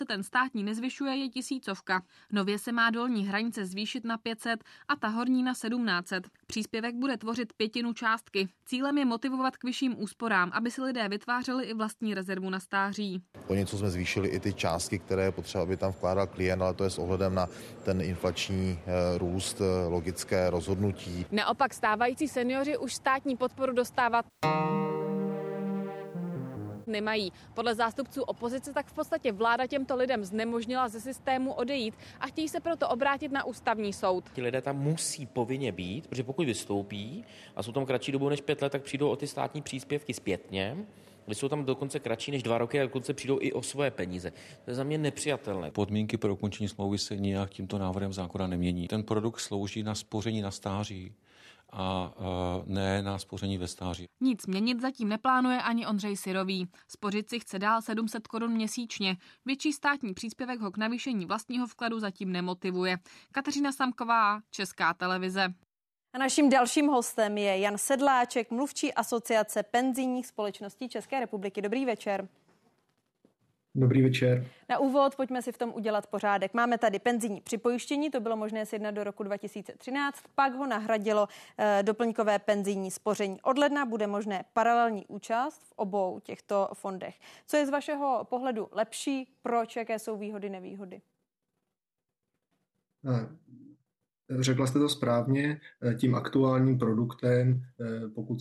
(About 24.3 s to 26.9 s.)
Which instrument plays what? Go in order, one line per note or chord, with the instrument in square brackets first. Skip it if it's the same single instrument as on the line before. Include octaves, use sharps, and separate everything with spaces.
[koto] D#3 [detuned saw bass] F3
[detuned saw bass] G3
G3
F3
C3
G#2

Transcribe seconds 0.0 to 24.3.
se ten státní nezvyšuje, je tisícovka. Nově se má dolní hranice zvýšit na 500 a ta horní na 1700. Příspěvek bude tvořit pětinu částky. Cílem je motivovat k vyšším úsporám, aby si lidé vytvářeli i vlastní rezervu na stáří. O něco jsme zvýšili i ty částky, které je potřeba, aby tam vkládal klient, ale to je s ohledem na ten inflační eh, růst, eh, logické rozhodnutí. Naopak stávající seniori už státní podporu dostávat